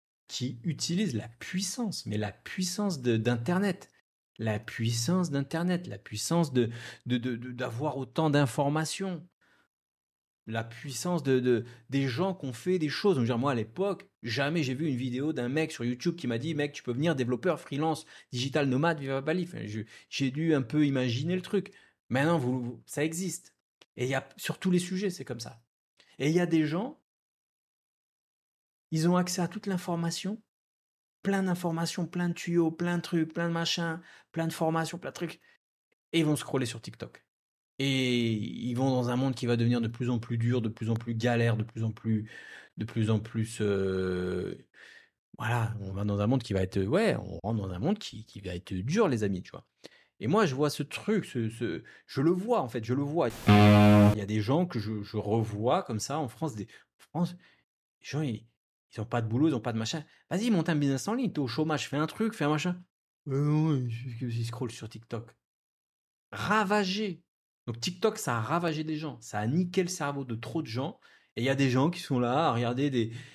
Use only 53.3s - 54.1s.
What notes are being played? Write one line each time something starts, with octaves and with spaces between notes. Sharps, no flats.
G#2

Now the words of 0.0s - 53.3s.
qui utilisent la puissance, mais la puissance d'internet la puissance d'Internet, la puissance de d'avoir autant d'informations, la puissance de, des gens qui ont fait des choses. Donc, moi, à l'époque, jamais j'ai vu une vidéo d'un mec sur YouTube qui m'a dit, mec, tu peux venir développeur, freelance, digital nomade, viva Bali. j'ai dû un peu imaginer le truc. Maintenant, vous, ça existe. Et il y a, sur tous les sujets, c'est comme ça. Et il y a des gens, ils ont accès à toute l'information, plein d'informations, plein de tuyaux, plein de trucs, plein de machins, plein de formations, plein de trucs. Et ils vont scroller sur TikTok. Et ils vont dans un monde qui va devenir de plus en plus dur, de plus en plus galère, de plus en plus, de plus en plus, euh, voilà, on va dans un monde qui va être, ouais, on rentre dans un monde qui, va être dur, les amis, tu vois. Et moi, je vois ce truc, je le vois, en fait, je le vois.